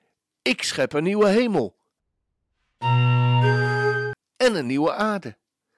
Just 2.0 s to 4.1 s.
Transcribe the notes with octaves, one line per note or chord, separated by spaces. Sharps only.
B2 A#5
G#4 G6